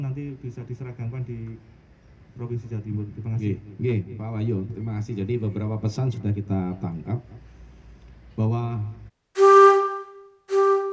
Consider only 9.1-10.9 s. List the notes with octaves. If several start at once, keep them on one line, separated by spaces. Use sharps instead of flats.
G4
G4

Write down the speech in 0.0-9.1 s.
nanti bisa diseragamkan di Provinsi Jawa Timur. Terima kasih. Nggih, Pak Wahyu, terima kasih. Jadi beberapa pesan sudah kita tangkap bahwa